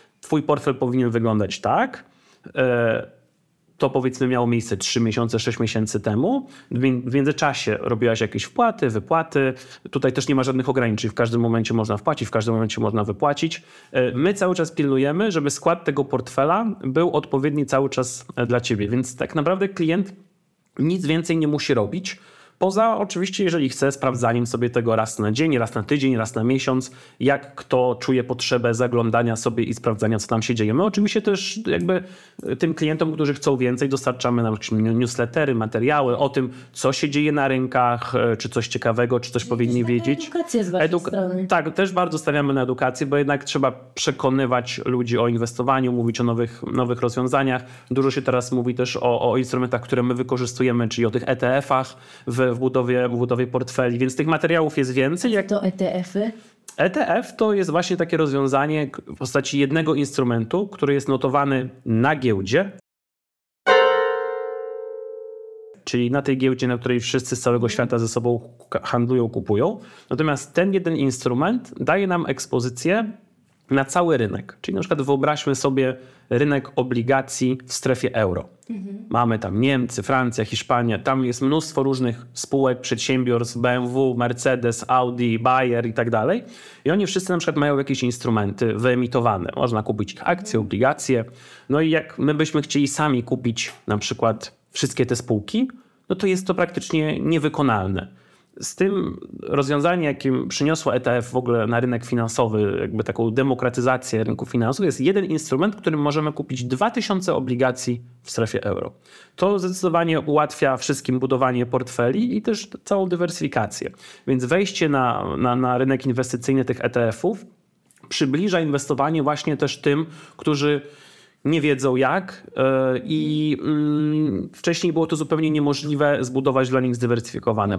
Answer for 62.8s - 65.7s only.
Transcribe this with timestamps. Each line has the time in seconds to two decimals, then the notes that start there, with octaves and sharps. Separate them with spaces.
63.67 A4 A#4 C5 F#5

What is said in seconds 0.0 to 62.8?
Twój portfel powinien wyglądać tak. To powiedzmy miało miejsce 3 miesiące, 6 miesięcy temu. W międzyczasie robiłaś jakieś wpłaty, wypłaty. Tutaj też nie ma żadnych ograniczeń. W każdym momencie można wpłacić, w każdym momencie można wypłacić. E, my cały czas pilnujemy, żeby skład tego portfela był odpowiedni cały czas e, dla ciebie. Więc tak naprawdę klient nic więcej nie musi robić. Poza oczywiście, jeżeli chce, sprawdzaniem sobie tego raz na dzień, raz na tydzień, raz na miesiąc, jak kto czuje potrzebę zaglądania sobie i sprawdzania, co tam się dzieje. My oczywiście też jakby tym klientom, którzy chcą więcej, dostarczamy nam newslettery, materiały o tym, co się dzieje na rynkach, e, czy coś ciekawego, czy coś powinni wiedzieć. Edukację z waszej Eduk strony. Tak, też bardzo stawiamy na edukację, bo jednak trzeba przekonywać ludzi o inwestowaniu, mówić o nowych, nowych rozwiązaniach. Dużo się teraz mówi też o, o instrumentach, które my wykorzystujemy, czyli o tych ETF-ach w w budowie, w budowie portfeli, więc tych materiałów jest więcej. Jak... To ETF-y? ETF to jest właśnie takie rozwiązanie w postaci jednego instrumentu, który jest notowany na giełdzie,